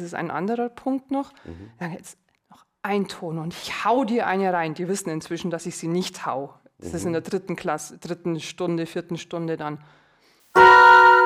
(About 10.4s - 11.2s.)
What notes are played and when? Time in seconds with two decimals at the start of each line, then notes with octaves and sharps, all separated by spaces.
10.56 F#4 B4 A#5 B5 F6 F#6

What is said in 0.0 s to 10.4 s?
ist ein anderer Punkt noch, mhm. dann jetzt noch ein Ton und ich hau dir eine rein. Die wissen inzwischen, dass ich sie nicht hau. Das mhm. ist in der dritten Klasse, dritten Stunde, vierten Stunde dann.